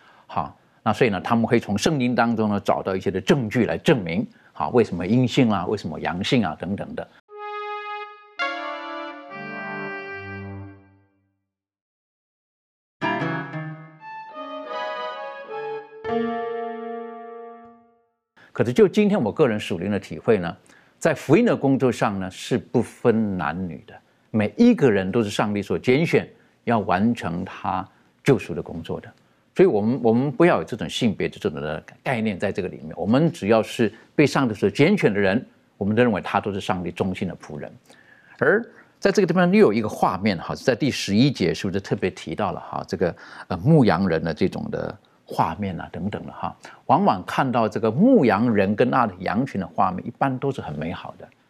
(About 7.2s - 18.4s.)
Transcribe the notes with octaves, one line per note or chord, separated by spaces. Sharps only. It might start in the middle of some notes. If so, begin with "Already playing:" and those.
G#4
D4 E4 C#5 D5 F5
D3 G3 A3 G4
G2
A#2 G3 E4 F4 A#5
C#3 E3 F#3
D#3
A5
C#4 D4 D#5
B4 C#5 D#5 F#5 G#5 B5
C#5 G#5
D3 A4 G#5
A#3 A4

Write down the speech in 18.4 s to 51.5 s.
可是就今天我个人属灵的体会呢，在福音的工作上呢，是不分男女的，每一个人都是上帝所拣选，要完成他救赎的工作的。所以，我们我们不要有这种性别的这种的概念在这个里面。我们只要是被上帝所拣选的人，我们都认为他都是上帝忠心的仆人。而在这个地方又有一个画面哈，在第十一节是不是特别提到了哈这个呃牧羊人的这种的画面啊等等的哈？往往看到这个牧羊人跟那羊群的画面，一般都是很美好的。